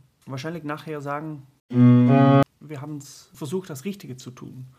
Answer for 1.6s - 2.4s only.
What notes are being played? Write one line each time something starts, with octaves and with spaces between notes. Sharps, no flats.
B2
C#3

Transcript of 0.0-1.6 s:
wahrscheinlich nachher sagen,